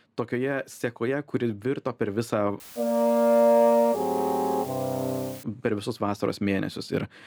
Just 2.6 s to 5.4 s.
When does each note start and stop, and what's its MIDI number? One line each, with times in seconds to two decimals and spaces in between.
2.78 3.92 58
2.78 3.92 74
3.95 4.61 44
3.95 4.61 54
3.95 4.61 57
3.95 4.61 60
3.95 4.61 67
3.95 4.61 68
4.65 5.34 43
4.65 5.34 48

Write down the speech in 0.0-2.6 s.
tokioje sekoje kuri virto per visą